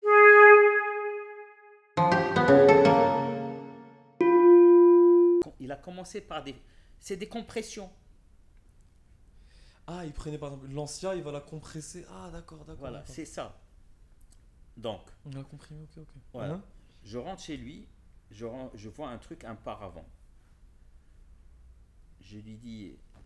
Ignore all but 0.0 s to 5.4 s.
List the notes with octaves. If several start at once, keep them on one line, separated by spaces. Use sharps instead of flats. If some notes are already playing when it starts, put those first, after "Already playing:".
G#4
F3
G4
B3
C#3
A4
A#3
F4